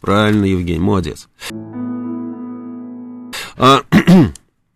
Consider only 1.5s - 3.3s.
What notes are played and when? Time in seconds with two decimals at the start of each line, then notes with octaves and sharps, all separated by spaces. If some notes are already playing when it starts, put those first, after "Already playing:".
Already playing: A2 E3 E4
1.73 B3
2.03 E4
2.33 B3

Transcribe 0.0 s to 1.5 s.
Правильно, Евгений, молодец.